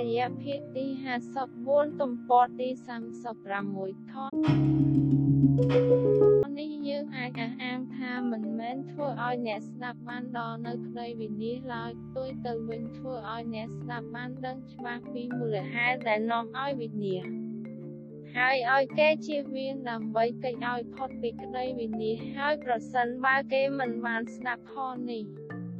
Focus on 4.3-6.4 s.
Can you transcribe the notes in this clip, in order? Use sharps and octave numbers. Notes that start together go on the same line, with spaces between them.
D#4
C#2
D#4
C#3
C#3
C#3
C#2
C#3
B4
B4
B4
G#4
G#4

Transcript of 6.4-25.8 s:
នេះយើងអាចអះអាងថាមិនមែនធ្វើឲ្យអ្នកស្ដាប់បានដល់នៅក្តីវិនិច្ឆ័យឡើយផ្ទុយទៅវិញធ្វើឲ្យអ្នកស្ដាប់បានដឹងច្បាស់ពីមូលហេតុដែលនាំឲ្យវិនិច្ឆ័យហើយឲ្យគេជៀសវាងដើម្បីកិច្ចឲ្យផុតពីក្តីវិនិច្ឆ័យហើយប្រសិនបើគេមិនបានស្ដាប់ធម៌នេះ